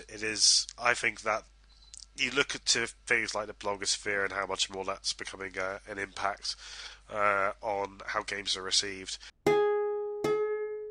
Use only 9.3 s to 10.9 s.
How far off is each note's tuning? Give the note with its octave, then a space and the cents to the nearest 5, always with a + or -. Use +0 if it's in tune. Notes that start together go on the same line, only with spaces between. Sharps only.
G#4 +0
G#4 +40